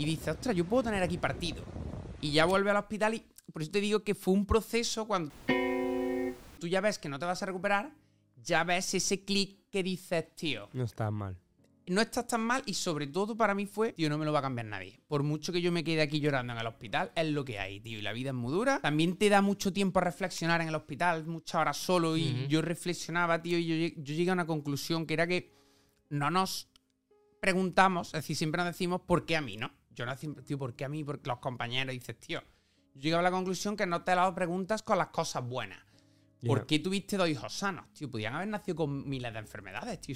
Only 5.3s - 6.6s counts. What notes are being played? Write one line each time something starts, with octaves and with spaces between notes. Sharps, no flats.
C4 F#4 B4